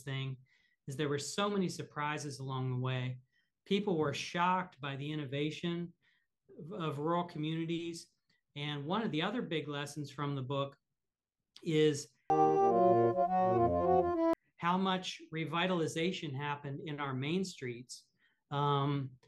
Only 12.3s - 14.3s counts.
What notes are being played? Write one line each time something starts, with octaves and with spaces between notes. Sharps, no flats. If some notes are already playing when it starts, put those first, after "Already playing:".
Already playing: D#3 G4
A#2
A#2
E4
F#3 F4
A#2
F#3
F#3 F4
F#3 F#4
A#2
F2 F4
F3 F4
F2 F#4
F2 F4
E4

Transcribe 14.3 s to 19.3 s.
how much revitalization happened in our main streets, um,